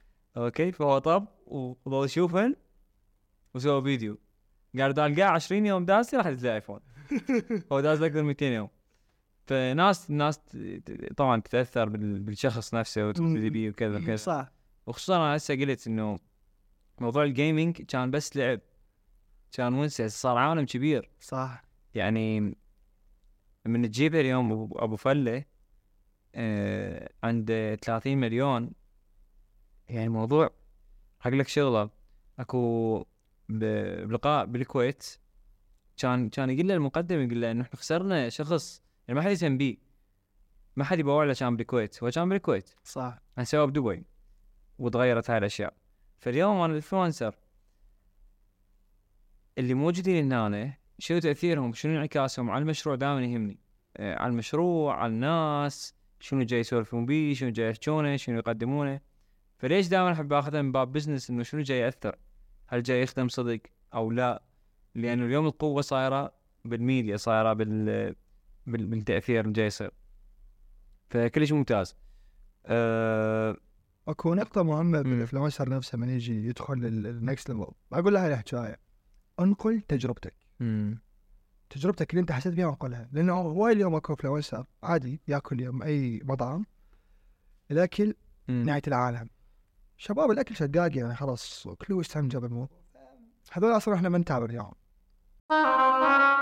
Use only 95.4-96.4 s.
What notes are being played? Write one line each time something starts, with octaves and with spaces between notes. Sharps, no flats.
D#4
C4
C4
C4
D#4
C#4
C#4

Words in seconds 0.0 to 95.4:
أوكي فهو طب وظل يشوفهن وسوى فيديو. قال دال قاع 20 يوم داز راح يدز iPhone هو داز أكثر من 200 يوم. فناس ناس ت- ت- طبعا تتأثر بال- بالشخص نفسه وتقتدي بيه وكذا وكذا. صح. وخصوصا أنا هسه قلت إنه موضوع ال gaming كان بس لعب. كان ونسه صار عالم كبير. صح. يعني من تجيبه اليوم أبو فلة آه عنده 30 مليون يعني موضوع حق لك شغلة اكو بلقاء بالكويت كان كان يقول له المقدم يقول له انه إحنا خسرنا شخص يعني ما حد يهتم بيه ما حد يبوع له كان بالكويت هو كان بالكويت. صح. أنا سواه بدبي وتغيرت هاي الأشياء. فاليوم أنا ال influencer اللي موجودين هنا شنو تأثيرهم؟ شنو انعكاسهم؟ على المشروع دائما يهمني. آه على المشروع على الناس شنو جاي يسولفون بيه شنو جاي يحجونه شنو يقدمونه. فليش دائما أحب أخذها من باب business إنه شنو جاي يأثر؟ هل جاي يخدم صدق أو لا؟ لأنه اليوم القوة صايرة بالميديا صايرة بال بال- بالتأثير اللي جاي يصير. فكلش ممتاز. أه أكو نقطة مهمة مم. بال influencer نفسه من يجي يدخل ال Next Level أقول له هاي الحكاية انقل تجربتك. تجربتك اللي أنت حسيت بها انقلها. لأنه هواي اليوم أكو influencer عادي ياكل يوم أي مطعم الاكل نهاية العالم. شباب الأكل شقاق يعني خلاص كله يستمتع بالموضوع هذول أصلا إحنا ما نتابع اليوم.